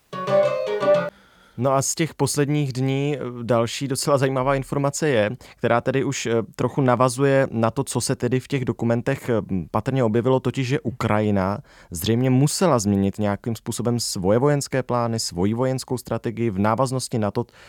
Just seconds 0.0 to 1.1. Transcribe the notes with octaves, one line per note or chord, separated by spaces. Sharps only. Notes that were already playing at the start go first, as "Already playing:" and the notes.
F#3
G3 D4 F4 C#5
C5 D5 D#5
G#3 A#4
G3 D4
F3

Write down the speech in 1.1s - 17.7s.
No a z těch posledních dní eh, další docela zajímavá informace je, která tedy už eh, trochu navazuje na to, co se tedy v těch dokumentech eh, patrně objevilo, totiž, že Ukrajina zřejmě musela změnit nějakým způsobem svoje vojenské plány, svoji vojenskou strategii v návaznosti na to,